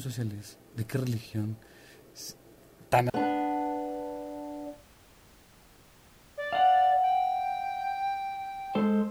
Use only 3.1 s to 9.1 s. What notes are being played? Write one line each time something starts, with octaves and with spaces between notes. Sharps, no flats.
B3 D4
D5
F5 F#5
G5
G#3 A4 C5